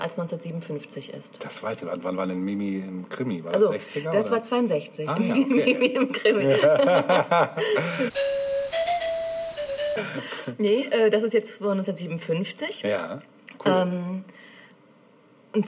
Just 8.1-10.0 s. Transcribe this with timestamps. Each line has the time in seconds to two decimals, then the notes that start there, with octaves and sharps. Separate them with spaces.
8.15 C#5
8.72 E5
8.86 F5
9.00 E5
9.57 D5
9.67 C#5
9.77 D5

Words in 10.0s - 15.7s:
Nee, äh, das ist jetzt von 1957. Ja, cool. Und